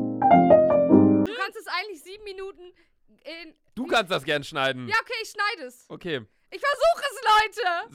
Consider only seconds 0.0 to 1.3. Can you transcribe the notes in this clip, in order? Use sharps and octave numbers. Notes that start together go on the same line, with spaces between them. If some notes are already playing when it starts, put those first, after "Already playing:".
Already playing: A#2 G#3 C4 D#4
G5
F1 F2 C3 F3 F5
D#5
D5
G#2 G3 C4 D#4